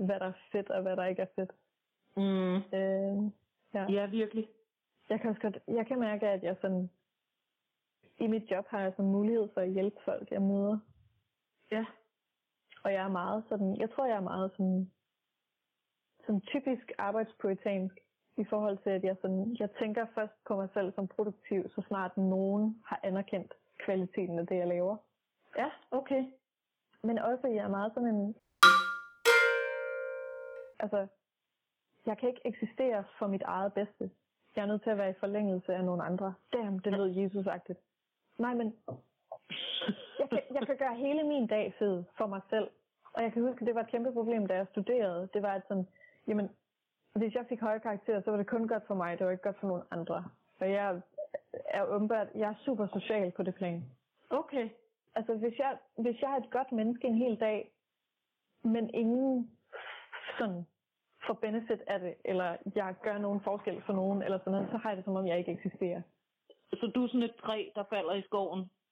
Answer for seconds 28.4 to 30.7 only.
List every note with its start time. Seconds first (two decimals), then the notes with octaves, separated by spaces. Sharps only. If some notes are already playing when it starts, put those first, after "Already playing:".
28.63 D6 F6
29.25 A#4 C5 D5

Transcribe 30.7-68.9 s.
altså, jeg kan ikke eksistere for mit eget bedste. Jeg er nødt til at være i forlængelse af nogle andre. Damn, det lød Jesus-agtigt. Nej, men jeg kan, jeg kan gøre hele min dag fed for mig selv. Og jeg kan huske, at det var et kæmpe problem, da jeg studerede. Det var at sådan, jamen, hvis jeg fik høje karakterer, så var det kun godt for mig. Det var ikke godt for nogen andre. Og jeg er åbenbart, jeg er super social på det plan. Okay. Altså, hvis jeg, hvis jeg er et godt menneske en hel dag, men ingen sådan får benefit af det, eller jeg gør nogen forskel for nogen, eller sådan noget, så har jeg det som om, jeg ikke eksisterer. Så du er sådan et træ, der falder i skoven,